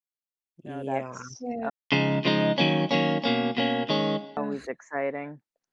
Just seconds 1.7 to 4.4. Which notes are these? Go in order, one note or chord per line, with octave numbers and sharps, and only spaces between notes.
C#3 F3 G#3 D#4
C#3 F3 G#3 D#4
D#3 F#3 A#3 C#4
D#3 F#3 A#3 C#4
B2 A#3 C#4
B2 A#3 C#4
D#3 G#3 C#4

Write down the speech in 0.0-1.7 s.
you know yeah, that's Yeah.